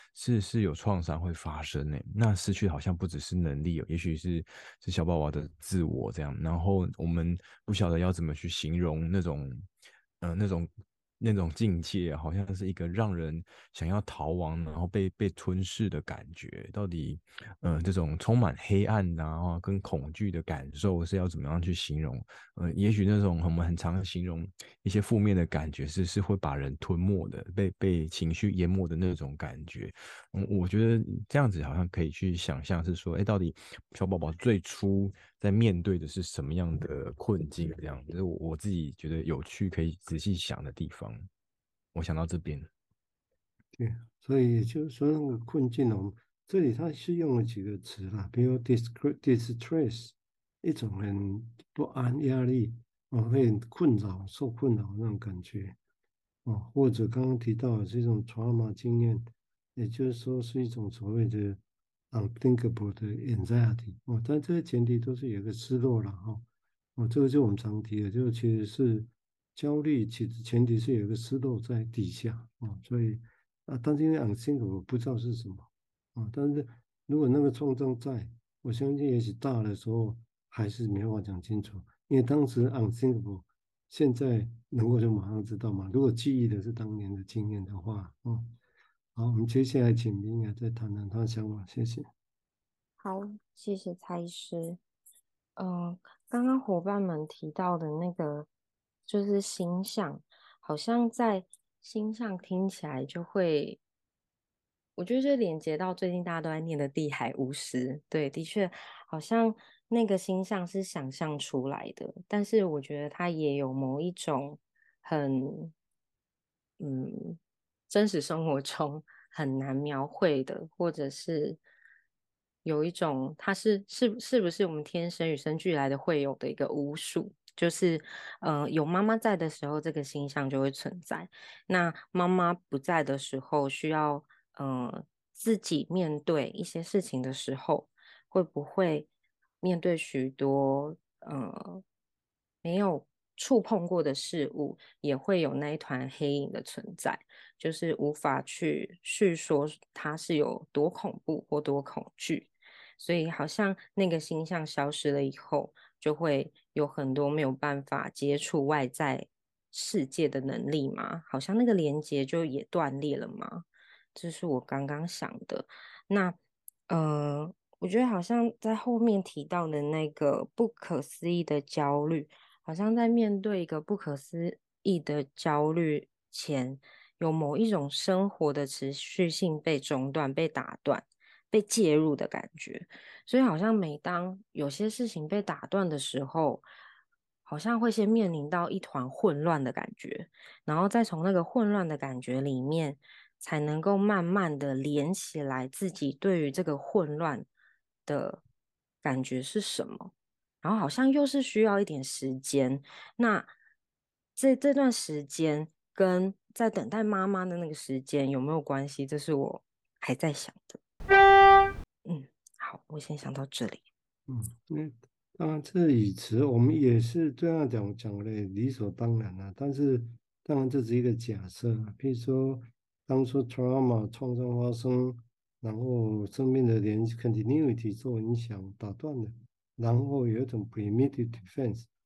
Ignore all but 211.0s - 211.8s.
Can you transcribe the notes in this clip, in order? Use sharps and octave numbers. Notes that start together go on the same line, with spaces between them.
G4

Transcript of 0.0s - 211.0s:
是是有创伤会发生呢。那失去好像不只是能力哦，也许是是小宝宝的自我这样，然后我们不晓得要怎么去形容那种，嗯、那种那种境界，好像是一个让人想要逃亡，然后被被吞噬的感觉。到底，呃，这种充满黑暗然后跟恐惧的感受是要怎么样去形容？呃，也许那种我们很常形容一些负面的感觉是是会把人吞没的，被被情绪淹没的那种感觉。嗯，我觉得这样子好像可以去想象，是说，哎，到底小宝宝最初在面对的是什么样的困境？这样，就是我我自己觉得有趣，可以仔细想的地方。我想到这边，对，所以就是说那个困境哦，这里他是用了几个词啦，比如 distress，一种很不安、压力哦，会很困扰、受困扰那种感觉 哦，或者刚刚提到的这种 trauma 经验，也就是说是一种所谓的 unthinkable 的 anxiety 哦，但这些前提都是有个失落了哈，哦，这个就我们常提的，就其实是。焦虑其实前提是有一个失落在底下啊，所以 啊，但是因为 unthinkable 不知道是什么 啊，但是如果那个创伤在，我相信也许大的时候 还是没法讲清楚，因为当时 unthinkable 现在能够就马上知道嘛。如果记忆的是当年的经验的话，嗯，好，我们接下来请明雅再谈谈他的想法，谢谢。好，谢谢蔡医师。嗯，刚刚伙伴们提到的那个。就是星象，好像在星象听起来就会，我觉得就连接到最近大家都在念的地海巫师。对，的确，好像那个星象是想象出来的，但是我觉得它也有某一种很，嗯，真实生活中很难描绘的，或者是有一种它是是是不是我们天生与生俱来的会有的一个巫术。就是，呃，有妈妈在的时候，这个形象就会存在。那妈妈不在的时候，需要，呃，自己面对一些事情的时候，会不会面对许多，呃，没有触碰过的事物，也会有那一团黑影的存在，就是无法去叙说它是有多恐怖或多恐惧。所以，好像那个星象消失了以后。就会有很多没有办法接触外在世界的能力嘛，好像那个连接就也断裂了嘛。这是我刚刚想的。那，呃，我觉得好像在后面提到的那个不可思议的焦虑，好像在面对一个不可思议的焦虑前，有某一种生活的持续性被中断、被打断。被介入的感觉，所以好像每当有些事情被打断的时候，好像会先面临到一团混乱的感觉，然后再从那个混乱的感觉里面，才能够慢慢的连起来自己对于这个混乱的感觉是什么，然后好像又是需要一点时间。那这这段时间跟在等待妈妈的那个时间有没有关系？这是我还在想的。